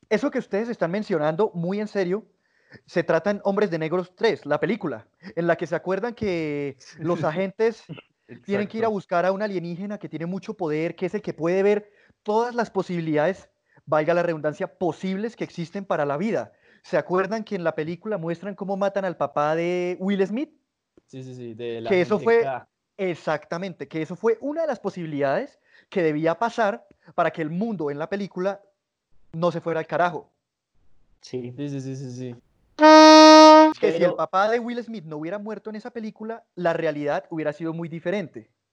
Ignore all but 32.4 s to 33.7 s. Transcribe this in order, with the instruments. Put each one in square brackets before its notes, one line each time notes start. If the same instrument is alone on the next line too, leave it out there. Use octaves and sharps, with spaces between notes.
[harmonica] D#4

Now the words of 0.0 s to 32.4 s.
Eso que ustedes están mencionando muy en serio se trata en Hombres de Negros 3, la película, en la que se acuerdan que los agentes tienen que ir a buscar a un alienígena que tiene mucho poder, que es el que puede ver todas las posibilidades valga la redundancia, posibles que existen para la vida. ¿Se acuerdan que en la película muestran cómo matan al papá de Will Smith? Sí, sí, sí. De la que eso fue, exactamente, que eso fue una de las posibilidades que debía pasar para que el mundo en la película no se fuera al carajo. Sí, sí, sí, sí. sí.